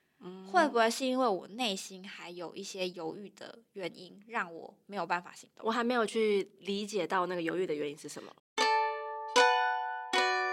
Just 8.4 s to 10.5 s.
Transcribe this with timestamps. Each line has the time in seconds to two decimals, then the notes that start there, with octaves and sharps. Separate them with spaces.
8.58 A4 D5 A5
9.36 B4 F#5 A5
10.13 F#4 B4 D5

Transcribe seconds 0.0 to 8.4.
会不会是因为我内心还有一些犹豫的原因，让我没有办法行动？我还没有去理解到那个犹豫的原因是什么？